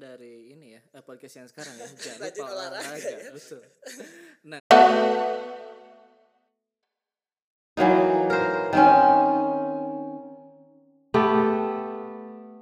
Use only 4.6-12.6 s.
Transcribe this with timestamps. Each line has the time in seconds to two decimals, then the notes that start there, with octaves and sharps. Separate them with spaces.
4.71 A3 B3 F#4
7.77 E3 F#3 A#3 D#4
8.30 A#4 C5
8.73 D#3 C4 C#4
11.14 A3 B3 G4 A4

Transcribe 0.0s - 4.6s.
dari ini ya, eh, podcast yang sekarang ya. Jangan Rajin lupa olahraga, olahraga. ya. Betul. Nah,